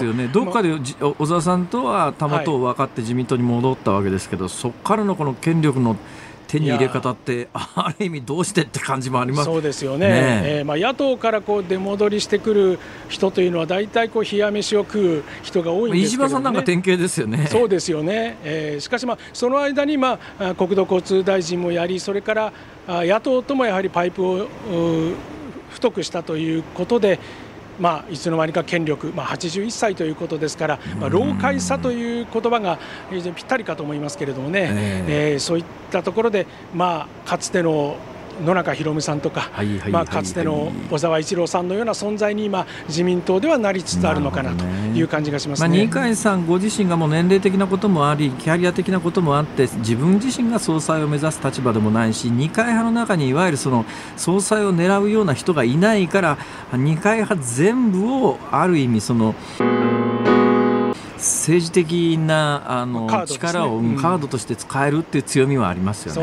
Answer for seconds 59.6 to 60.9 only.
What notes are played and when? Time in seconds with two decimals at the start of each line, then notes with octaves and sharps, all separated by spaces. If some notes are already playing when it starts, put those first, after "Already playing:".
Already playing: A#2 G#3 B3 F#4
59.82 A#2
60.25 G#3 B3 F#4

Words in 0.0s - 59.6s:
ですよね。どっかで、まあ、小沢さんとはたまと分かって自民党に戻ったわけですけど、はい、そこからのこの権力の手に入れ方ってある意味どうしてって感じもあります。そうですよね、ねえ。ー、まあ、野党からこう出戻りしてくる人というのは大体こう冷や飯を食う人が多いんですけど、ね、石破さんなんか典型ですよね。そうですよね、えー、しかし、まあ、その間に、まあ、国土交通大臣もやりそれから野党ともやはりパイプを太くしたということで まあ、いつの間にか権力、まあ、81歳ということですから、まあ、老快さという言葉が 非常にぴったりかと思いますけれどもね、えー、えー、そういったところで、まあ、かつての野中宏美さんとか、まあ、かつての小沢一郎さんのような存在に今、自民党ではなりつつあるのかなという感じがします、ね、まあ、二階さんご自身がもう年齢的なこともあり、キャリア的なこともあって、自分自身が総裁を目指す立場でもないし、二階派の中にいわゆるその総裁を狙うような人がいないから、二階派全部をある意味、その。